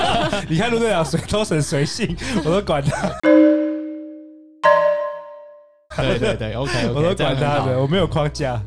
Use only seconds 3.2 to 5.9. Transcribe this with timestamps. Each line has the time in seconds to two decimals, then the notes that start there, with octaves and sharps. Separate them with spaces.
3.23 D#4 C5 D5
4.64 D5 D#5 A#5 C6